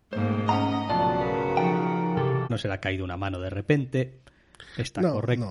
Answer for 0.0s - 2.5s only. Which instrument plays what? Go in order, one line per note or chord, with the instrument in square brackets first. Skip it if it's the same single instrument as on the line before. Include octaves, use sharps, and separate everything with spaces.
[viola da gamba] G#2 A3 A#3 [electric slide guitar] B2 C5
[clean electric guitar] C#4 F#5 A#5 [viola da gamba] D#5
[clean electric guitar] B1 D5 [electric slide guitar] F2 B3 F4 [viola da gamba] C#3 F#4 [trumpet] A5
[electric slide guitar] G2 F#3 B4 [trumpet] A#4
[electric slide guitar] F3 D#4 A4 [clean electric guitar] G5
[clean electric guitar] C3 [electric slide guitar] E3 A4 [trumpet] G4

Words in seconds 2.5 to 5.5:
no, se le ha caído una mano de repente. Está no, correcto.